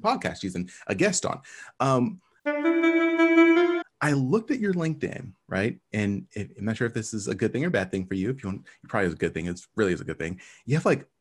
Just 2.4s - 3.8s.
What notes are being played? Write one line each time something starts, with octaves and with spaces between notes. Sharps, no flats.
D4
E4
E4
E4
E4
E4
F4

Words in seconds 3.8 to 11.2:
I looked at your LinkedIn, right? And if, I'm not sure if this is a good thing or bad thing for you. If you want, you probably is a good thing. It's really is a good thing. You have like